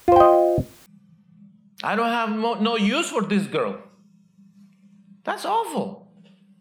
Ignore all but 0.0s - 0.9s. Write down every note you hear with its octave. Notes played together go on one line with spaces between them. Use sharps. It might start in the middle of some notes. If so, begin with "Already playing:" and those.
F4 C5 D#5 G5